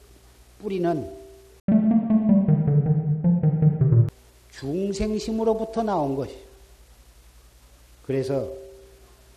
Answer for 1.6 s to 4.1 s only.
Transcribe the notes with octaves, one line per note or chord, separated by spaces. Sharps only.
G3
A3
A#3
A3
G3
D#3
D3
D#3
F3
D#3
D#3
C3
A#2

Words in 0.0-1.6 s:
뿌리는